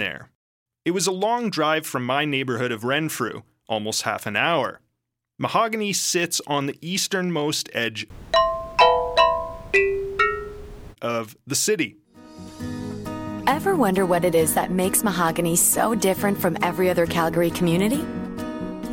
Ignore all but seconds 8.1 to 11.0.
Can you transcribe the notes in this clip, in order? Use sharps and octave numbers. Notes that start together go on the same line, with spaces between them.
E5 C6
B4 E5 F5 G#5 A5 B5
D5 E5 B5 C6
G4 B6 D7 E7
G#4 E6 F6 A#6 C#7 F7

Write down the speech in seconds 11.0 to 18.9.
of the city. Ever wonder what it is that makes Mahogany so different from every other Calgary community?